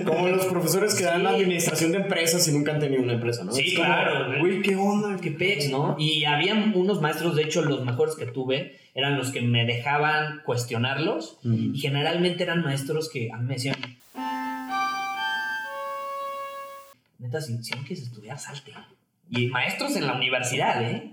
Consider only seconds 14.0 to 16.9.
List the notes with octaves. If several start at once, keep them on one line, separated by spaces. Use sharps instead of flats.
C4 A5
G5 D6
A5 G6
C#5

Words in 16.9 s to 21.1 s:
neta, si, si no quieres estudiar, salte. Y maestros en la universidad, ¿eh?